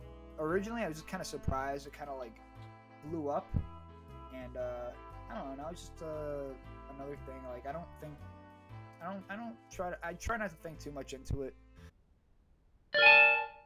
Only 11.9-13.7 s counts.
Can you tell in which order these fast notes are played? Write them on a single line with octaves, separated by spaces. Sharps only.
D5 A#4 G#5 A5